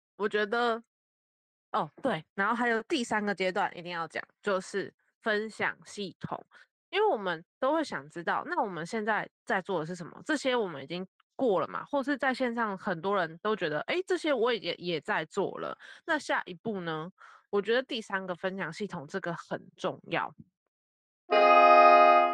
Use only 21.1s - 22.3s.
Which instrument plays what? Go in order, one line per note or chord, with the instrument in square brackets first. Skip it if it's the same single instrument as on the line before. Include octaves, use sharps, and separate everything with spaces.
[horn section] C4 F4 G#4 D#5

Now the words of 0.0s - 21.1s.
我觉得。哦，对，然后还有第三个阶段一定要讲，就是分享系统，因为我们都会想知道，那我们现在在做的是什么？这些我们已经过了嘛，或是在线上很多人都觉得，哎，这些我也也在做了，那下一步呢？我觉得第三个分享系统这个很重要。